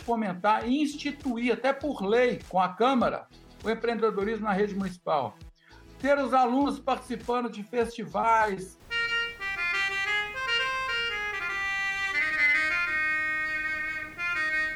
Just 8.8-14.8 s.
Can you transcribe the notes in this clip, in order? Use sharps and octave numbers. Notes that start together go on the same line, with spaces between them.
A#4
A#4
G4
F4
G4
G4
G#4
C5
A#4
C5
A#4
G#4
G4
F4
G4
D4
D#4
D#4
D4
D4
D#4
F4
D#4
F4
D#4
D#4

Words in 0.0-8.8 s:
fomentar e instituir, até por lei, com a Câmara, o empreendedorismo na rede municipal. Ter os alunos participando de festivais